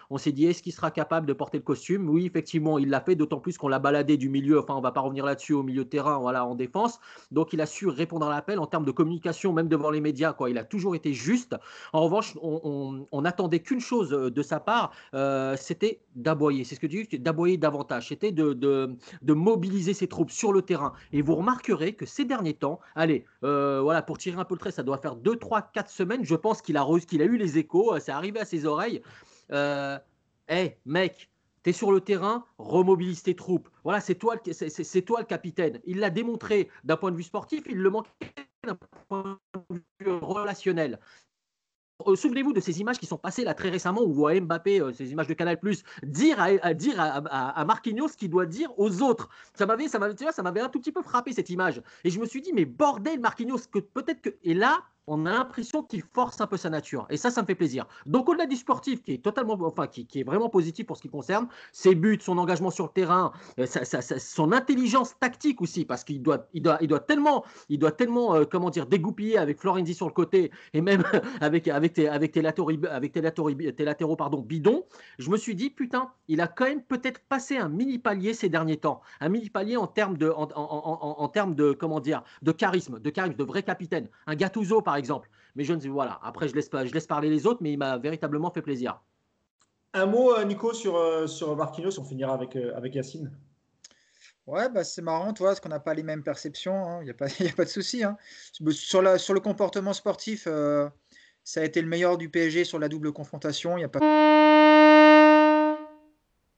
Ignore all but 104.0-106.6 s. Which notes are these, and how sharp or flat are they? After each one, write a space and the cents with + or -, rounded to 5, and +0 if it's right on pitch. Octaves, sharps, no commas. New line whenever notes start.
D#4 -35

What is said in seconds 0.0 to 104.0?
On s'est dit, est-ce qu'il sera capable de porter le costume? Oui, effectivement, il l'a fait, d'autant plus qu'on l'a baladé du milieu, enfin, on va pas revenir là-dessus, au milieu de terrain, voilà, en défense. Donc, il a su répondre à l'appel en termes de communication, même devant les médias. Il a toujours été juste. En revanche, on, on, attendait qu'une chose euh, de sa part, euh, c'était d'aboyer. C'est ce que tu dis, d'aboyer davantage. C'était de mobiliser ses troupes sur le terrain. Et vous remarquerez que ces derniers temps, allez, euh, voilà, pour tirer un peu le trait, ça doit faire 2, 3, 4 semaines, je pense qu'il a, eu les échos, euh, c'est arrivé à ses oreilles. Hey, mec, tu es sur le terrain, remobilise tes troupes. Voilà, c'est toi, c'est, toi le capitaine. Il l'a démontré d'un point de vue sportif, il le manquait d'un point de vue relationnel. Euh, souvenez-vous de ces images qui sont passées là très récemment où vous voyez Mbappé, euh, ces images de Canal dire à, dire à, à, Marquinhos ce qu'il doit dire aux autres. Ça m'avait, ça m'avait, un tout petit peu frappé cette image. Et je me suis dit, mais bordel, Marquinhos, peut-être que. Et là, on a l'impression qu'il force un peu sa nature. Et ça, ça me fait plaisir. Donc, au-delà du sportif, qui est totalement, enfin, qui, est vraiment positif pour ce qui concerne, ses buts, son engagement sur le terrain, euh, son intelligence tactique aussi, parce qu'il doit, il doit, il doit tellement, il doit tellement, euh, comment dire, dégoupiller avec Florenzi sur le côté et même avec, avec tes, avec tes avec latéraux, pardon, bidons. Je me suis dit, putain, il a quand même peut-être passé un mini palier ces derniers temps, un mini palier en termes de, en, termes de, comment dire, de charisme, de charisme, de vrai capitaine. Un Gattuso, par exemple. Mais je ne sais, voilà. Après, je laisse, je laisse parler les autres, mais il m'a véritablement fait plaisir. Un mot, euh, Nico, sur, euh, sur Marquinhos. On finira avec, euh, avec Yacine. Ouais, bah c'est marrant, toi, parce qu'on n'a pas les mêmes perceptions. Il hein. n'y a, pas, a pas de souci. Hein. Sur, sur le comportement sportif, Ça a été le meilleur du PSG sur la double confrontation, il n'y a pas